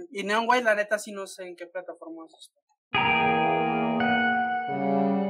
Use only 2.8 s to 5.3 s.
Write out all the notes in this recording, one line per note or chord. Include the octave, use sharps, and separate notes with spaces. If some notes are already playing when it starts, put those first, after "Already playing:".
E2 A#3 G#4 G5 A#5
F#5
C#3 G3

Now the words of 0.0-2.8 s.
Y Neon White, la neta, sí no sé en qué plataforma está.